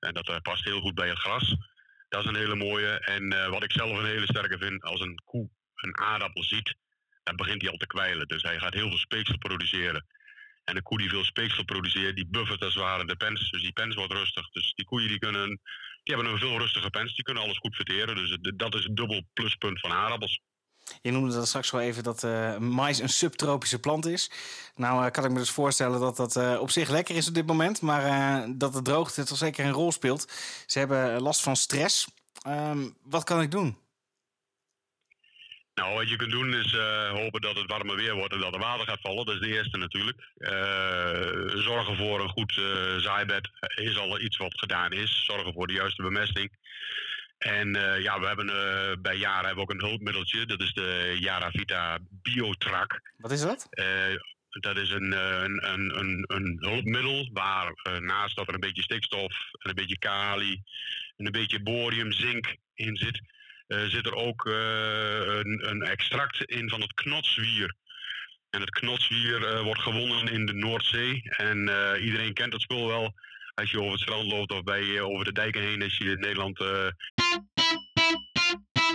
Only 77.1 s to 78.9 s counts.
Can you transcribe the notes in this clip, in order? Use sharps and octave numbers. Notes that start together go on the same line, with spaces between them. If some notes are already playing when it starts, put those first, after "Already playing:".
F4
E4
E4
F4
E4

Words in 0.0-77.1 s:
En dat uh, past heel goed bij het gras. Dat is een hele mooie. En wat ik zelf een hele sterke vind, als een koe een aardappel ziet, dan begint hij al te kwijlen. Dus hij gaat heel veel speeksel produceren. En een koe die veel speeksel produceert, die buffert als het ware de pens. Dus die pens wordt rustig. Dus die koeien die kunnen, die hebben een veel rustige pens. Die kunnen alles goed verteren. Dus dat is het dubbel pluspunt van aardappels. Je noemde dat straks wel even dat uh, mais een subtropische plant is. Nou uh, kan ik me dus voorstellen dat dat uh, op zich lekker is op dit moment. Maar dat de droogte toch zeker een rol speelt. Ze hebben last van stress. Um, wat kan ik doen? Nou, wat je kunt doen is hopen dat het warmer weer wordt en dat er water gaat vallen. Dat is de eerste natuurlijk. zorgen voor een goed zaaibed is al iets wat gedaan is. Zorgen voor de juiste bemesting. En uh, ja, we hebben uh, bij Jara hebben we ook een hulpmiddeltje. Dat is de Jara Vita Biotrack. Wat is dat? Uh, dat is een, een, een, een, een hulpmiddel waar naast dat er een beetje stikstof en een beetje kali en een beetje borium, zink in zit, zit er ook een, een extract in van het knotswier. En het knotswier wordt gewonnen in de Noordzee. En iedereen kent dat spul wel als je over het strand loopt of bij, uh, over de dijken heen, als je in Nederland uh,